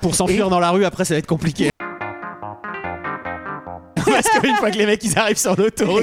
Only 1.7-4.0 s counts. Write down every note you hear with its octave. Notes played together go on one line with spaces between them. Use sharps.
F3 G#3 D4 F4
G#2 D4 F4
F3 G#3
G#2
F3 G#3
G4
F2 D4 F4
D3 G3 C4 D#4
F2 C4 D#4
D3 G3
F2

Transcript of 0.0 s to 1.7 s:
Pour s'enfuir Et- dans la rue, après, ça va être compliqué.